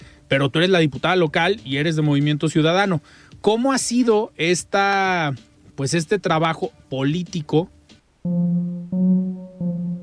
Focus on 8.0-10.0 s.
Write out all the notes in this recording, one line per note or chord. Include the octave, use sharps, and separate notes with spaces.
F3
F#3
F3